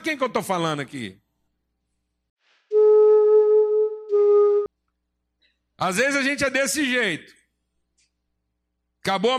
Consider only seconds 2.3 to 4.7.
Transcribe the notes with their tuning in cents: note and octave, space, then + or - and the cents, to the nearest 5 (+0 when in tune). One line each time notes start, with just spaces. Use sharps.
G#4 +45
G#4 -15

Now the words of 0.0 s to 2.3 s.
quem que eu estou falando aqui?